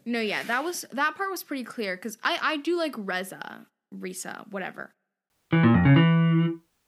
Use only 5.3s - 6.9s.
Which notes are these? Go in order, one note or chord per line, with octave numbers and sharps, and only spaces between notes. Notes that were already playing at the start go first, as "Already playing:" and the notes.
E3
A#2
F2
C#3
E3